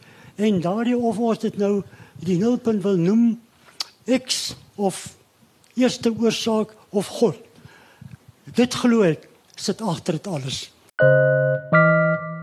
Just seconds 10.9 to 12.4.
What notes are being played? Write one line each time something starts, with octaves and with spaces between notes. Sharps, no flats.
C#3 C5 D#5 F#6
E3 D#5 D6 F6 B6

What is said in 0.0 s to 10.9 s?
En daardie of ons dit nou die nulpunt wil noem X of eerste oorsaak of God. Dit glo ek sit agter dit alles.